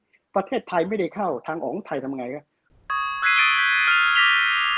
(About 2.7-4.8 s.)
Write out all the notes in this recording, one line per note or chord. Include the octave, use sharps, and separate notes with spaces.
C#6 D#6 G#6
E6 F#6 G#6 B6 C7 D#7
D#6 A6 D7 D#7 G7
G6 B6
F6 F#6 D7 F7
D6 A#6 B6 F7 G7